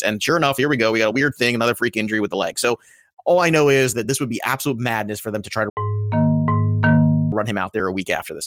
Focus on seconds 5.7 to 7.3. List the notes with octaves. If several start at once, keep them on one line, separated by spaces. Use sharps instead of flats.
G#2
D#3 A#3
G#2
D#3 A#3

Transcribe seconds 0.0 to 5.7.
And sure enough, here we go. We got a weird thing, another freak injury with the leg. So all I know is that this would be absolute madness for them to try to